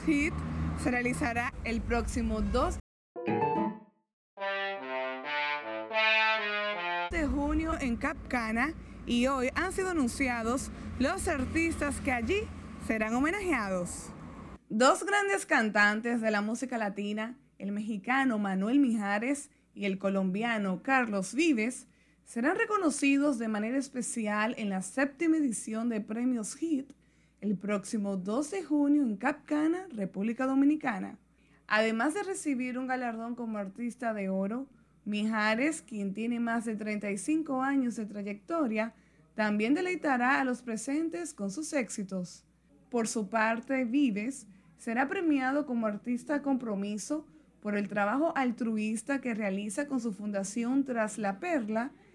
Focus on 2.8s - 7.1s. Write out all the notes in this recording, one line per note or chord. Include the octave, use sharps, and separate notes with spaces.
F4 B4
A2 F3 F#3 G#4 A#4 F#5 G#5
D3 A5
F3 F#3 G#3 A3 E4
G3
C3
D3
A2
A3
G#3
F3